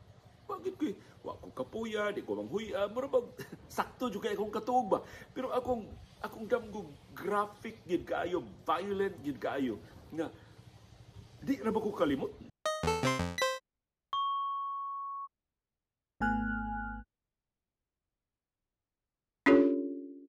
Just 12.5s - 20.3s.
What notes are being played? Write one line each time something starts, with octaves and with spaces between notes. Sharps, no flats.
D#5
E2 A4
C3 C4 C6
F2
C5 B6
C#6
G#1 A3 B3 G#5 F6 F#6
C#4 D4 F4 G4 A4 C#5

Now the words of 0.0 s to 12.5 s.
Bakit ko Wa ko kapuya, di ko manghuya. Mura bag, sakto jud kay akong katuog ba. Pero akong, akong damgo graphic gid kaayo, violent gid kaayo. Nga, Di na ba ko kalimot?